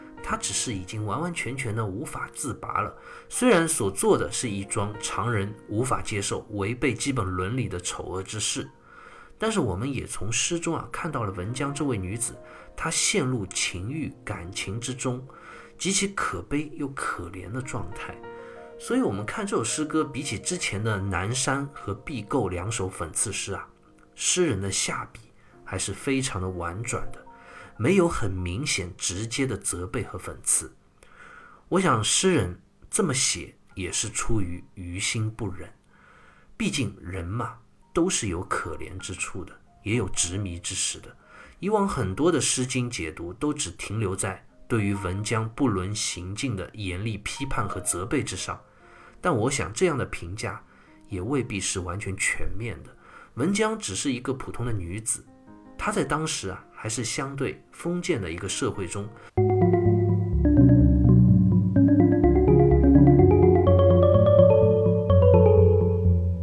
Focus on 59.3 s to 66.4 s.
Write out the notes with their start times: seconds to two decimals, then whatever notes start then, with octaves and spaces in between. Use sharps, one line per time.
59.37 G#2 F#4
59.50 F#4
59.61 F3 F4
59.73 F4
59.86 G#2
60.09 F3
60.33 C#2
60.45 D4
60.57 B2 F#3 C#4
60.69 D4
60.81 C#2
61.04 B2 F#3
61.28 G#2
61.52 F3
61.76 G#2 C#4
61.88 D4
62.00 F3 F4
62.12 D4
62.23 C#2 F4
62.36 F#4
62.48 C#3 F3 G#4
62.59 F4
62.71 C#2 F4
62.84 C#4
62.95 C#3 F3 D4
63.07 F4
63.19 F#2 F#4
63.31 G#4
63.43 F3 F#4
63.55 F4
63.67 F#2 C#5
63.79 C#5
63.90 F3 C#5
64.03 D5
64.14 G#2 C#5
64.26 D5
64.38 F3 C#5
64.50 A4
64.62 G#2
64.86 F3
65.10 F#2 C#5
65.22 B4
65.34 F3 A4
65.46 G#4
65.57 F#2
65.81 F3
66.05 F2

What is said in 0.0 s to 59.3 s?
她只是已经完完全全的无法自拔了。虽然所做的是一桩常人无法接受、违背基本伦理的丑恶之事。但是我们也从诗中啊看到了文江这位女子，她陷入情欲感情之中，极其可悲又可怜的状态。所以，我们看这首诗歌，比起之前的《南山》和《毕构》两首讽刺诗啊，诗人的下笔还是非常的婉转的，没有很明显直接的责备和讽刺。我想，诗人这么写也是出于于心不忍，毕竟人嘛。都是有可怜之处的，也有执迷之时的。以往很多的《诗经》解读都只停留在对于文姜不伦行径的严厉批判和责备之上，但我想这样的评价也未必是完全全面的。文姜只是一个普通的女子，她在当时啊，还是相对封建的一个社会中，